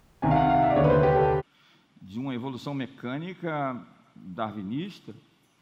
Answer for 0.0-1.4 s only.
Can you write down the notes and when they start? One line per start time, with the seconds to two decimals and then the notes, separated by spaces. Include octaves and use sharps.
0.22 C2 C3 D#3 G#5
0.31 F5
0.36 F#5
0.49 F5
0.62 E5
0.70 D5
0.76 D#2 D3 C#5
0.84 B4
0.90 C5
1.03 G4
1.16 A4